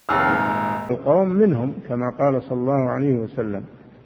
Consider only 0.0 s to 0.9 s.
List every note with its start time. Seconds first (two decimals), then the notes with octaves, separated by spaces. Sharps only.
0.09 F1 D#2 E6 F6
0.28 D#1 G#2